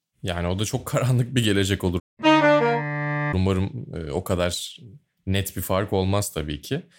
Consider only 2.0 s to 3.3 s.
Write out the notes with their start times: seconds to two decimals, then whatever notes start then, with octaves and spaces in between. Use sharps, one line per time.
2.23 D3 D#4
2.42 D4
2.61 A#3